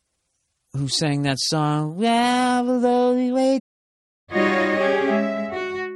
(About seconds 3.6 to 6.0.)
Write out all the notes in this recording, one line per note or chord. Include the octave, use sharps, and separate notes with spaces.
G3 D#4 F4 F#4 C#5 D#5
C#4 G4 G#4
G#3 E5
F#4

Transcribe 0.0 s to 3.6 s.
who sang that song, Down below the way